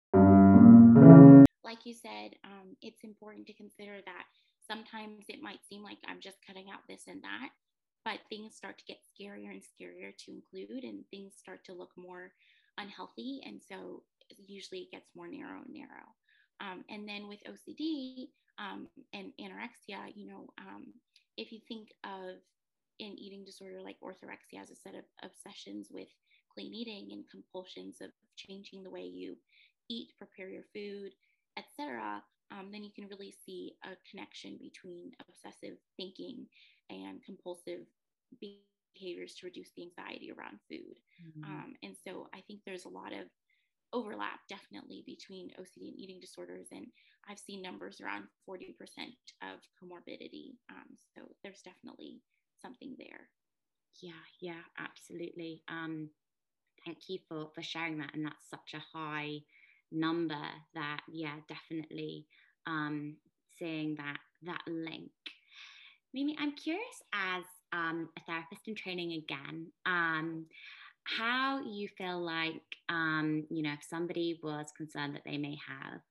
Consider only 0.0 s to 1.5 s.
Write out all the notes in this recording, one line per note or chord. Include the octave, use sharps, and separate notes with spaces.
G2
A#2
C#3
E3
C#3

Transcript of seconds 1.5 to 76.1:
like you said, um, it's important to consider that sometimes it might seem like I'm just cutting out this and that, but things start to get scarier and scarier to include, and things start to look more unhealthy. And so usually it gets more narrow and narrow. Um, and then with OCD um, and anorexia, you know, um, if you think of an eating disorder like orthorexia as a set of obsessions with clean eating and compulsions of changing the way you eat, prepare your food, etc., um, then you can really see a connection between obsessive thinking and compulsive behaviors to reduce the anxiety around food. Mm-hmm. Um, and so I think there's a lot of overlap definitely between OCD and eating disorders. And I've seen numbers around 40% of comorbidity. Um, so there's definitely something there. Yeah, yeah, absolutely. Um, thank you for, for sharing that. And that's such a high number that, yeah, definitely um, seeing that, that link. Mimi, I'm curious as um, a therapist in training again, um, how you feel like, um, you know, if somebody was concerned that they may have